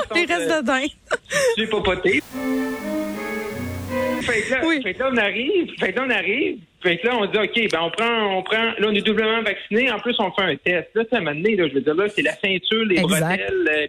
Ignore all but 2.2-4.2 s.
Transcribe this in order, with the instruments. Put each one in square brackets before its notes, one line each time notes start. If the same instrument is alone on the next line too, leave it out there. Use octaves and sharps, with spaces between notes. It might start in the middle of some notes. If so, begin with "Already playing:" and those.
[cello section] C4 A4 D5
G#3 D#4
A3 G#4 C#5
F#2 B2
B3 D#4 B4 C5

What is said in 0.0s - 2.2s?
Les restes de dingue. Tu es poté.